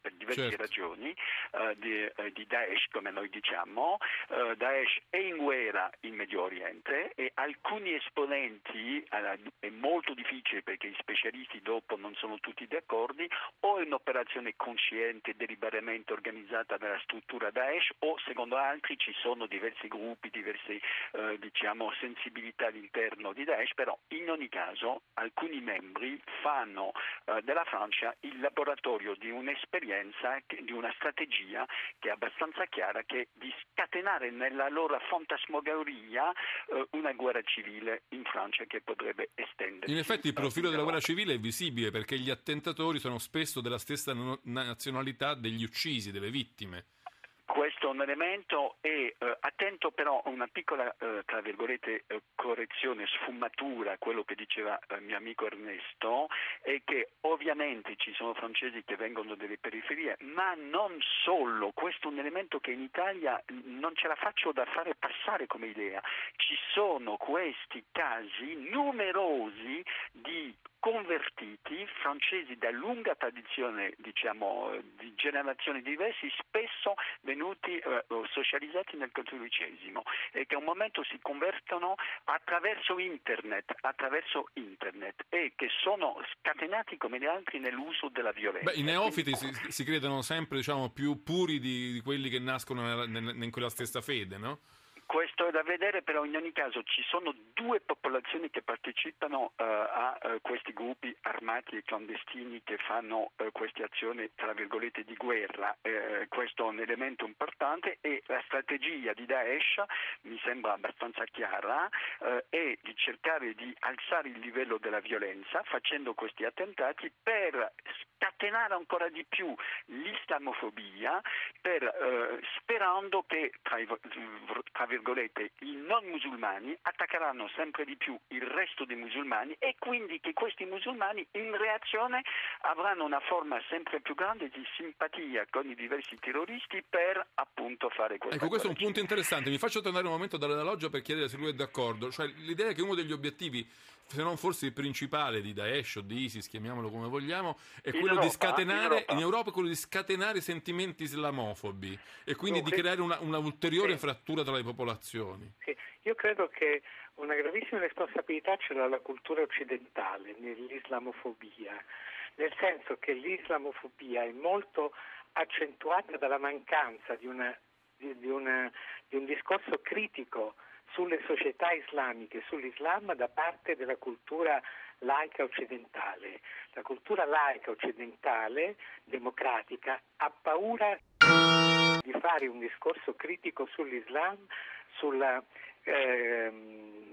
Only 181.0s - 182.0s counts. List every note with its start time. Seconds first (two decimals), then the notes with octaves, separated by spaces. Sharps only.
181.22 E3 A#4 F6